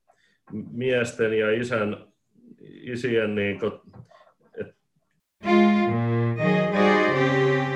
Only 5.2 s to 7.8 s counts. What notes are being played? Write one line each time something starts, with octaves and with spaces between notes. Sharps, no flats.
G#3 F4
A#2
D#3 F#3 G#4 D#5
G3 D#4 F#4 G#4 C5 D5
C#3 C4 C#4 G4